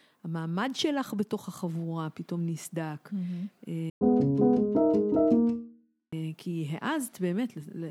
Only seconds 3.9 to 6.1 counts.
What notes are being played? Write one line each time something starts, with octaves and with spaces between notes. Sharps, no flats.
G#3 B3
C#3
G#3 B3
G#3
D#4 A#4 E5
G#3
D#4 A#4 E5
A#3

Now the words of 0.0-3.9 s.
המעמד שלך בתוך החבורה פתאום נסדק, mm-hmm.